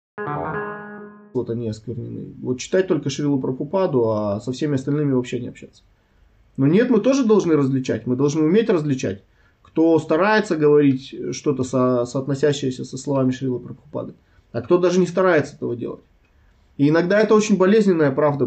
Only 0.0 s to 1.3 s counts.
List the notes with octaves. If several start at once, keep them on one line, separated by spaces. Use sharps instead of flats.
G#3
D3
E2
D#3
G#3